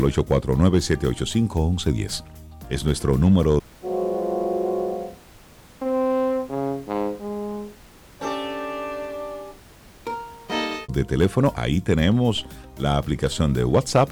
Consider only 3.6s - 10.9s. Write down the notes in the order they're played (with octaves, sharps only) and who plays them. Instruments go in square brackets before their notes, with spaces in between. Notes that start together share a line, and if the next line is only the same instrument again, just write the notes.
[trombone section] F3 F#3 G#3 B3 F4 F#4
[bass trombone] C4
C#3
G#2
G#3
[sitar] A3 A4 [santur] C#4 G4 [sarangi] D4
[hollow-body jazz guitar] A#4
[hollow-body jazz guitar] G3 A#3 D#4 [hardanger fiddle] A4 D#5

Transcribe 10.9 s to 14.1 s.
de teléfono, ahí tenemos la aplicación de WhatsApp